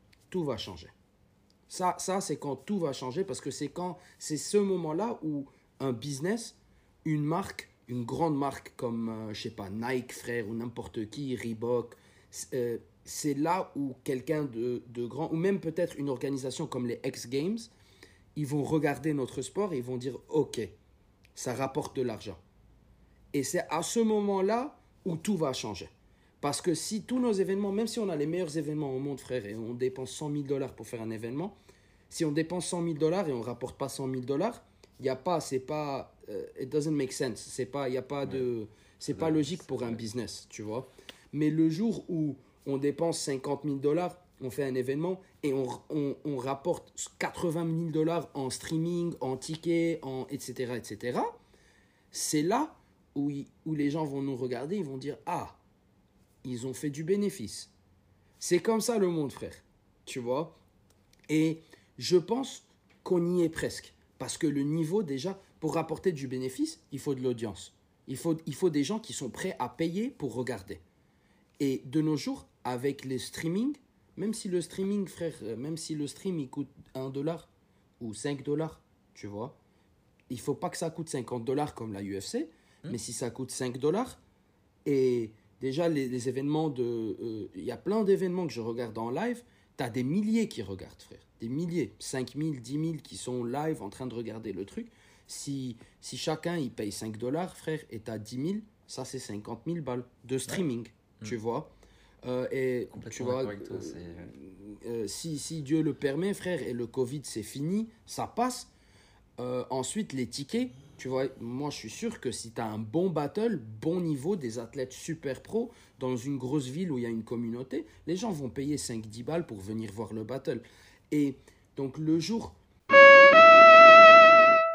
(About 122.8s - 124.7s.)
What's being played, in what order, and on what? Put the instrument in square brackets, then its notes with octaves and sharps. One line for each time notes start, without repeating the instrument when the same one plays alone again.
[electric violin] C#5
E5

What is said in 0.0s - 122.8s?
tout va changer. Ça, ça c'est quand tout va changer parce que c'est quand c'est ce moment-là où un business, une marque, une grande marque comme euh, je sais pas Nike frère ou n'importe qui, Reebok, euh, c'est là où quelqu'un de, de grand ou même peut-être une organisation comme les X Games, ils vont regarder notre sport et ils vont dire OK, ça rapporte de l'argent. Et c'est à ce moment-là où tout va changer. Parce que si tous nos événements, même si on a les meilleurs événements au monde, frère, et on dépense 100 000 dollars pour faire un événement, si on dépense 100 000 dollars et on rapporte pas 100 000 dollars, il y a pas, c'est pas, euh, it doesn't make sense. C'est pas, il a pas de, c'est pas logique pour un business, tu vois. Mais le jour où on dépense 50 000 dollars, on fait un événement et on, on, rapporte 80 000 dollars en streaming, en tickets, en etc. etc. C'est là où, où les gens vont nous regarder, ils vont dire ah, ils ont fait du bénéfice. C'est comme ça le monde, frère. Tu vois Et je pense qu'on y est presque. Parce que le niveau, déjà, pour rapporter du bénéfice, il faut de l'audience. Il faut, il faut des gens qui sont prêts à payer pour regarder. Et de nos jours, avec les streaming, même si le streaming, frère, euh, même si le stream il coûte 1 dollar ou 5 dollars, tu vois, il faut pas que ça coûte 50 dollars comme la UFC, mais si ça coûte 5 dollars, et déjà les, les événements de. euh, Il y a plein d'événements que je regarde en live, tu as des milliers qui regardent, frère. Des milliers, 5 000, 10 000 qui sont live en train de regarder le truc. Si, si chacun il paye 5 dollars, frère, et tu as 10 000, ça c'est 50 000 balles de streaming, tu vois. Euh, et tu vois, toi, euh, euh, si, si Dieu le permet, frère, et le Covid c'est fini, ça passe. Euh, ensuite, les tickets, tu vois, moi je suis sûr que si tu as un bon battle, bon niveau, des athlètes super pro, dans une grosse ville où il y a une communauté, les gens vont payer 5-10 balles pour venir voir le battle. Et donc le jour